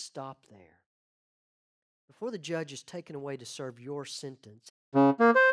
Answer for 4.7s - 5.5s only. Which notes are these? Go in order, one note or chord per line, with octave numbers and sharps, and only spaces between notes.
C#3
A#3
C5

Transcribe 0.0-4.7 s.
stop there. Before the judge is taken away to serve your sentence,